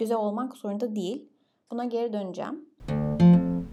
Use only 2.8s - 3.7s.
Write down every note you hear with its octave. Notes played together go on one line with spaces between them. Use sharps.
D2
F3
F2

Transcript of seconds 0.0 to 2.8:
güzel olmak zorunda değil. Buna geri döneceğim.